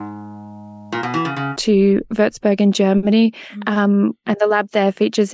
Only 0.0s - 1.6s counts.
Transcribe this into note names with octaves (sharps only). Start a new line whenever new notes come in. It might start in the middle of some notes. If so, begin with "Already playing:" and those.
Already playing: G#2
A#2
B2
E3
C#3
C#3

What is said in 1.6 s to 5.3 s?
to Würzburg in Germany, mm. um, and the lab there features